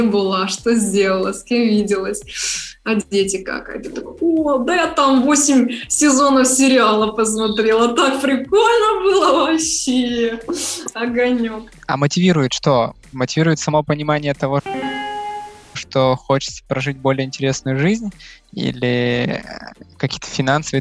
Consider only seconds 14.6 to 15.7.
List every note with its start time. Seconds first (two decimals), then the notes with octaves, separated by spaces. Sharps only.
14.66 G4
14.74 C4
14.82 G#4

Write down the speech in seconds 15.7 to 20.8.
что хочется прожить более интересную жизнь или какие-то финансовые